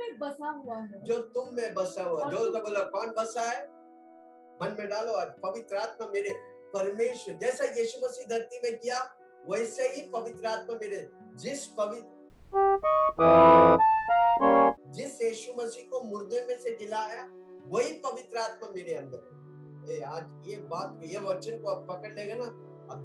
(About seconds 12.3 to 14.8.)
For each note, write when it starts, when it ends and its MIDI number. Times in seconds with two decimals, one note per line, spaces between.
12.54 12.75 67
12.84 13.08 75
12.84 13.08 85
13.19 13.74 41
13.19 13.74 52
13.19 13.74 64
13.19 13.74 71
13.19 13.74 86
13.19 13.74 87
13.79 14.08 81
14.09 14.36 77
14.09 14.36 82
14.41 14.68 55
14.41 14.68 58
14.41 14.68 61
14.41 14.68 73
14.41 14.68 84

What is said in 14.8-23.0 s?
जिस यीशु मसीह को मुर्दे में से जिलाया वही पवित्र आत्मा मेरे अंदर ए, आज ये बात ये वचन को आप पकड़ लेंगे ना अब